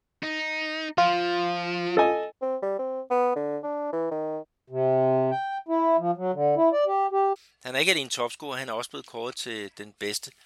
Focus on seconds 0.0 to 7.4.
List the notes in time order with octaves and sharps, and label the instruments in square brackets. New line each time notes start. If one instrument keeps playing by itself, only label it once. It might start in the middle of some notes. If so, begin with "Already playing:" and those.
[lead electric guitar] D#4
[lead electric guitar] F3 [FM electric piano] F4
[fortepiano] A4 D#5 G#5
[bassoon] C4
G3
C4
B3
D3
D4
E3
D#3
[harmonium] C3
G5
E4
F3
F#3
D3
E4
D5
G4
G4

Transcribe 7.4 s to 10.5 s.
han er ikke alene topscorer, han er også blevet kåret til den bedste